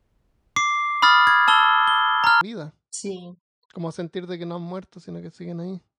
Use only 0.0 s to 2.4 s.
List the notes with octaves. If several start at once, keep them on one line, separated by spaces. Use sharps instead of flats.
D6 C7
B5 D#6 F6 A6
G#6
A5 E6 G7
G7
A#5 F6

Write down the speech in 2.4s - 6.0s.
vida. Sí. Como sentir de que no han muerto, sino que siguen ahí.